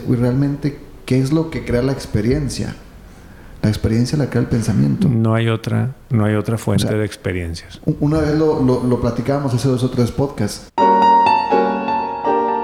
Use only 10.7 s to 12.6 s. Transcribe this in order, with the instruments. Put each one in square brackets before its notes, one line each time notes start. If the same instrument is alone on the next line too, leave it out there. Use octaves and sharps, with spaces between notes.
[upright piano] G3 A#3 C#4 F#4 A#4 [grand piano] A#5
[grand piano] A#5
A5
[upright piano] G3 A#3 C#4 F#4 A#4 [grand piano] G#5
[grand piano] A5
[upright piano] A#3 D4 G4 A#4 [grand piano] A#5
[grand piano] A5